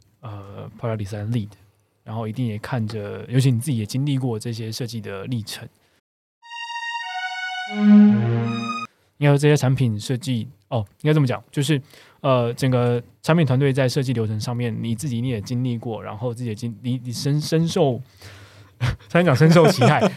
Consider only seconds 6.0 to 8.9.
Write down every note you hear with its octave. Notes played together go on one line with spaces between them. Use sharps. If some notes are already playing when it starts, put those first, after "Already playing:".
A#5
F#5
G#3
A#2
D#6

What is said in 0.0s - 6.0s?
呃 p a r a d i s Lead，然后一定也看着，尤其你自己也经历过这些设计的历程。